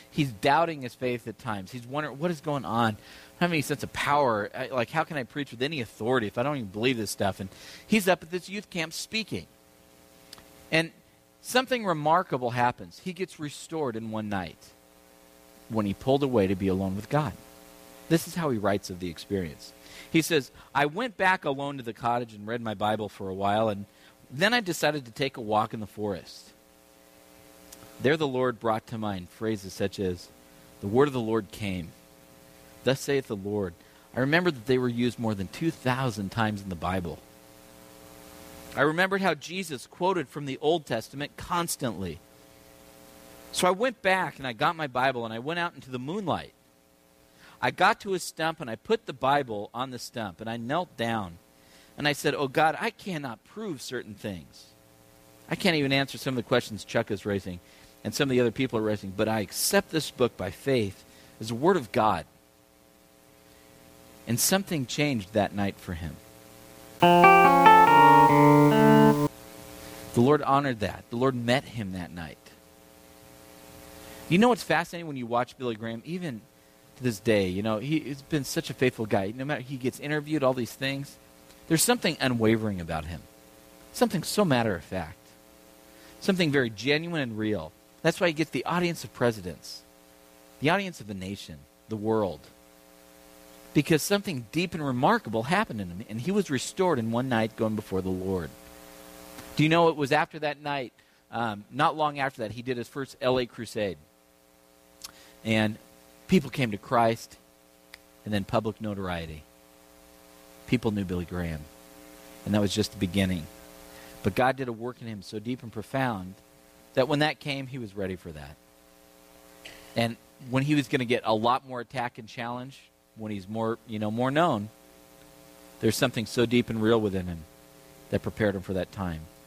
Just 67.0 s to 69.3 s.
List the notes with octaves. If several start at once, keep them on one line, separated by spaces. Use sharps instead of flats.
F3
G4
C#4
A4
D3 A#4
D3
A3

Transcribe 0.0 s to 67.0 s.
He's doubting his faith at times. He's wondering what is going on. I don't have any sense of power. I, like how can I preach with any authority if I don't even believe this stuff? And he's up at this youth camp speaking, and something remarkable happens. He gets restored in one night when he pulled away to be alone with God. This is how he writes of the experience. He says, I went back alone to the cottage and read my Bible for a while, and then I decided to take a walk in the forest. There the Lord brought to mind phrases such as, The word of the Lord came. Thus saith the Lord, I remembered that they were used more than 2,000 times in the Bible. I remembered how Jesus quoted from the Old Testament constantly. So I went back and I got my Bible and I went out into the moonlight. I got to a stump and I put the Bible on the stump and I knelt down and I said, Oh God, I cannot prove certain things. I can't even answer some of the questions Chuck is raising and some of the other people are raising, but I accept this book by faith as a Word of God. And something changed that night for him.